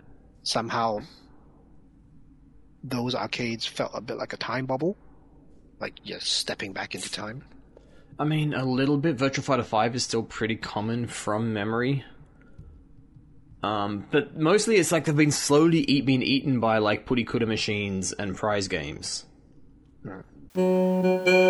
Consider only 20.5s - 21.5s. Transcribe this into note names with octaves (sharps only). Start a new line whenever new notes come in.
F#3
F#3
F#3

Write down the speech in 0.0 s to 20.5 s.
somehow those arcades felt a bit like a time bubble? Like, you're stepping back into time? I mean, a little bit. Virtua Fighter Five is still pretty common from memory. Um, but mostly it's like they've been slowly eat, being eaten by like purikura machines and prize games. Right.